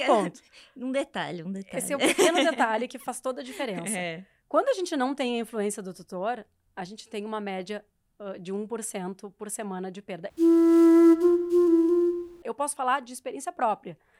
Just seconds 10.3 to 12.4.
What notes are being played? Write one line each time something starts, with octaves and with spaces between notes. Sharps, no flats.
E4
F4
F4
E4
F4